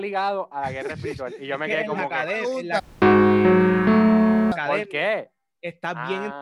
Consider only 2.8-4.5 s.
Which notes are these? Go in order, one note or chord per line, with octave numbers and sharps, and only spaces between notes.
G#2 F#4
F#3
A3